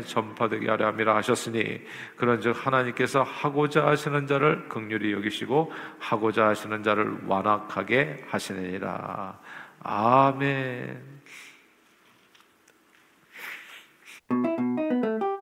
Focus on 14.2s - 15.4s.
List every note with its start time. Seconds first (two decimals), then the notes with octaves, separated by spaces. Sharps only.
14.31 B2
14.44 E4
14.58 B2
14.77 D#4
14.90 B3
15.03 A3
15.21 G4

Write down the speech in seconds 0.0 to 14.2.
전파되게 하려 함이라 하셨으니 그런즉 하나님께서 하고자 하시는 자를 극률히 여기시고 하고자 하시는 자를 완악하게 하시느니라. 아멘.